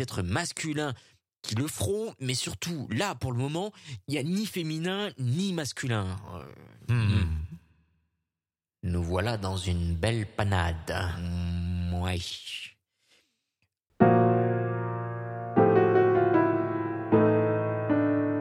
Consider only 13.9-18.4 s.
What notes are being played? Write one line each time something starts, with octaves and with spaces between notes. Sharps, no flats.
A#2 F3 A#3 F#4
A2 F3 A3 G4
F#4
F#4
F4
E4
A2 E3 A3 D#4
D4